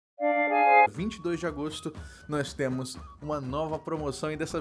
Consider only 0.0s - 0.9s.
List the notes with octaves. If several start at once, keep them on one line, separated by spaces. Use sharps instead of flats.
D4 D5 F5
D4
G#4 F5 G#5
C5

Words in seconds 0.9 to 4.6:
22 de agosto, nós temos uma nova promoção e dessa